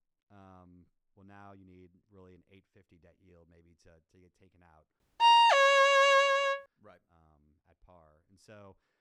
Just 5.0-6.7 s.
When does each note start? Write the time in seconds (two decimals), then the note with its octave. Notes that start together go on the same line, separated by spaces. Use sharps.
5.21 A#5
5.52 C#5